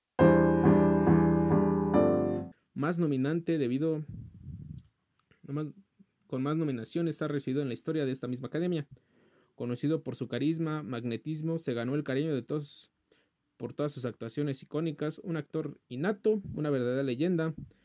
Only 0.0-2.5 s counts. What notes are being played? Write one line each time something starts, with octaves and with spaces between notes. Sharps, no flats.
E2 E3 G3 D4 C5
E2 E3 G3 D4
E2 E3 G3 D4
E2 E3 G3 D4
G2 D3 F3 A3 C4 D5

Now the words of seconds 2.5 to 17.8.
más nominante debido con más nominaciones ha recibido en la historia de esta misma academia. Conocido por su carisma, magnetismo, se ganó el cariño de todos por todas sus actuaciones icónicas, un actor innato, una verdadera leyenda.